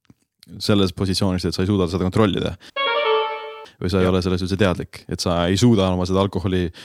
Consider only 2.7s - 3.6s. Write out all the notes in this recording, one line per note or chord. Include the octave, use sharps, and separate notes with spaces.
C#5
A#4
D5
A4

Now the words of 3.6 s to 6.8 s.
või sa ja. ei ole selles üldse teadlik, et sa ei suuda oma seda alkoholi